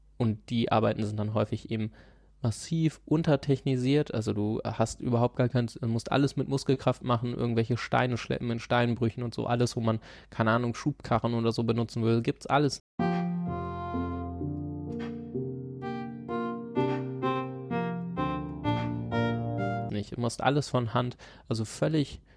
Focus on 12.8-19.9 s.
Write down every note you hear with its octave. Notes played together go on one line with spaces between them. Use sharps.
F3 G4
F1 F4
F2
D3
A#3
C3
A#3 G4
A#3 F4
C3 D4
C3 C4
F3 A#3
D2 C4
A#1 D4
A#2 A#4
G3 F5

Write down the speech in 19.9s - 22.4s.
nicht. Du musst alles von Hand, also völlig,